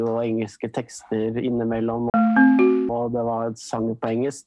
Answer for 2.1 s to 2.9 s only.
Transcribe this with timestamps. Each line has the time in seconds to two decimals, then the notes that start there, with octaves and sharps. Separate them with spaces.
2.14 A3
2.36 C4
2.59 F#4